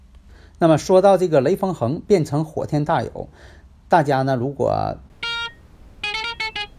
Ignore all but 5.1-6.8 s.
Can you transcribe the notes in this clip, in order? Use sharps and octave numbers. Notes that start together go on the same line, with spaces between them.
A#4
G#4
A4
A#4
A4
G#4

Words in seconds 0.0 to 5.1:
那么说到这个雷锋恒变成火天大有，大家呢，如果